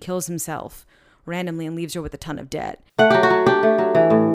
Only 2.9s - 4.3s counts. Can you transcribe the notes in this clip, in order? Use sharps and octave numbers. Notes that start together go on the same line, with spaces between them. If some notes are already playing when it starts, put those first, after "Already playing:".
A3 F#5
F#3 G4
F#4
F#3
D4 G4
A3
F#3
E3
A2